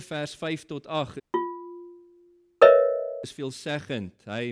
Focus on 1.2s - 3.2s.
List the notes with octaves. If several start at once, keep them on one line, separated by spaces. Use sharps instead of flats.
F4
A#4 B4 C#5 D#5 E5